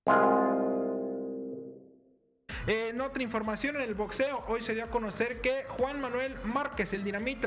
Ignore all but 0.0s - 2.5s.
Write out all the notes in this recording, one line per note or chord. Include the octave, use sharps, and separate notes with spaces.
C2 G#3 F4